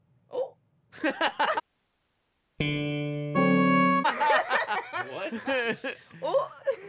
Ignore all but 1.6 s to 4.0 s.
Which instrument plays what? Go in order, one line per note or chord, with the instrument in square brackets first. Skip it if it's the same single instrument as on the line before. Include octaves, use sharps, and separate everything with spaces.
[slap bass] D3
[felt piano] F#3 C4 A4 [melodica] C#5 C#6